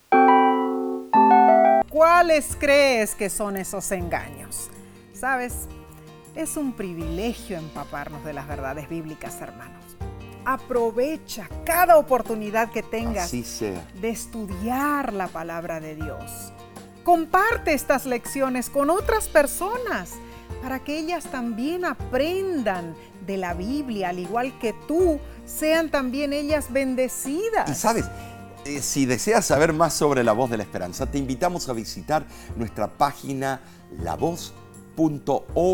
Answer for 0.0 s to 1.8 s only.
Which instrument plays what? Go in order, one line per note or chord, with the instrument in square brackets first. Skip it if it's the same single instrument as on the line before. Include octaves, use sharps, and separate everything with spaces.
[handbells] C4 F#4 A4 G5
B5
A3 C4 G4 A5
F#5
E5
G5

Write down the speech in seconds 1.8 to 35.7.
¿Cuáles crees que son esos engaños? Sabes, es un privilegio empaparnos de las verdades bíblicas, hermanos. Aprovecha cada oportunidad que tengas de estudiar la palabra de Dios. Comparte estas lecciones con otras personas para que ellas también aprendan de la Biblia, al igual que tú, sean también ellas bendecidas. Y sabes, Eh, si deseas saber más sobre la voz de la esperanza, te invitamos a visitar nuestra página lavoz.org.